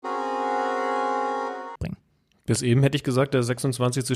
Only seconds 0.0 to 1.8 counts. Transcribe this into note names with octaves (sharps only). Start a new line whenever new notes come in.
C4 C#4 F#4 G#4 A#4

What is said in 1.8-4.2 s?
bringen. Bis eben hätte ich gesagt, der 26.